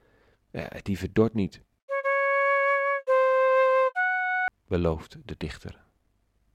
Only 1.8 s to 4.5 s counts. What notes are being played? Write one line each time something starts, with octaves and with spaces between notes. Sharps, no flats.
C#5
C#5
C5
F#5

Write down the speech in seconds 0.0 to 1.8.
ja, die verdort niet,